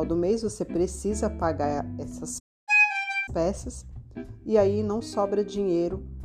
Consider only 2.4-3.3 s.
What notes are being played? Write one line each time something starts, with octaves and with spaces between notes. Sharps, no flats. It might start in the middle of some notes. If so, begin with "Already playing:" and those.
G#5
G5
G5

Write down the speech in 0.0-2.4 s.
do mês, você precisa pagar essas